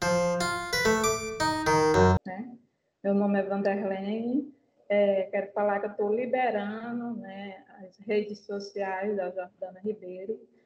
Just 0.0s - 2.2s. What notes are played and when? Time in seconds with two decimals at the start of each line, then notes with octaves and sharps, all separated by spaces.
0.02 F3
0.41 F4
0.73 B4
0.85 A3
1.04 D6
1.40 D#4
1.67 D#3
1.94 F#2